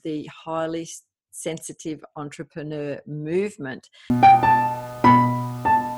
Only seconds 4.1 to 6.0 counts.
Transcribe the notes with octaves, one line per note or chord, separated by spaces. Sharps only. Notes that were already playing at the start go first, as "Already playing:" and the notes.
Already playing: B2
G5
A5
B2 B5
A5